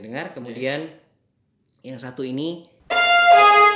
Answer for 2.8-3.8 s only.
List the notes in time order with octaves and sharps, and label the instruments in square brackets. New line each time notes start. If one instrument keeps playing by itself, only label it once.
[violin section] F5
G#4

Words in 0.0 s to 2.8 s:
dengar. Kemudian yang satu ini